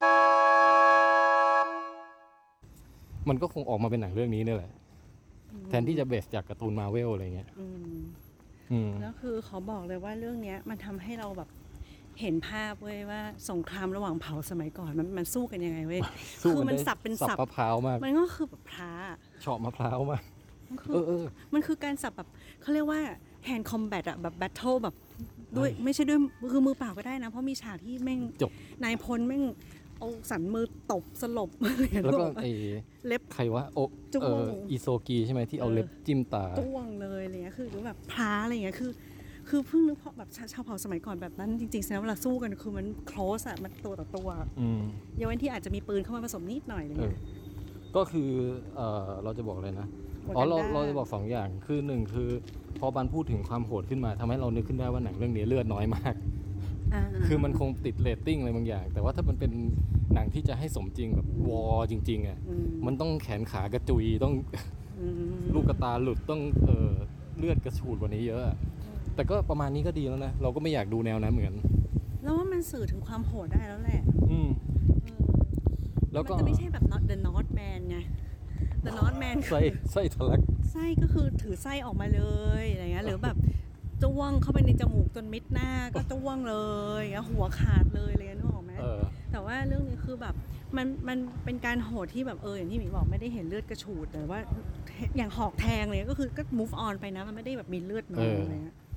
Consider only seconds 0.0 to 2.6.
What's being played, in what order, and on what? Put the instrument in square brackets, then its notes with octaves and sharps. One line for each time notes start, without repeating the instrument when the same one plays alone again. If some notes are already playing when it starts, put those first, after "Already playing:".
[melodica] E4 C#5 G#5